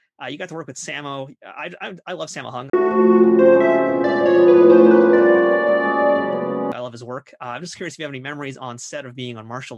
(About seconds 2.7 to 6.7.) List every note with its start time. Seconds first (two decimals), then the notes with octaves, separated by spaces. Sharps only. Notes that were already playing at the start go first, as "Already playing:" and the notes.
2.73 A3 F#4
2.91 F3
3.07 C4
3.23 C#3
3.39 C4 C5
3.55 G#3
3.60 E5
3.72 F4
3.88 B2
4.04 G#3 D5
4.20 F3
4.26 C#5
4.37 B3
4.48 A2 B4
4.70 C#4 C5
4.86 A#3
4.91 B4
5.02 F4
5.13 D5
5.18 G3
5.34 F#4
5.51 C#4
5.68 G#3
5.83 G#3
6.00 F#3
6.16 C#3
6.32 B3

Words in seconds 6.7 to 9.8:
I love his work. Uh, I'm just curious if you have any memories on set of being on martial